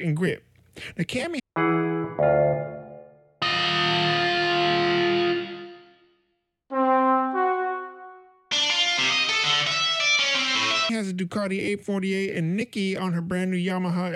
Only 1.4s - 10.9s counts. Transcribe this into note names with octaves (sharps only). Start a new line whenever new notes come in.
E3 E4 G#4 F#5
D2 F4
F4 D#5
C4
F#4
D4
F4
C3
D#5
A4
D3
E5
D5
C#4
C4
A2
E5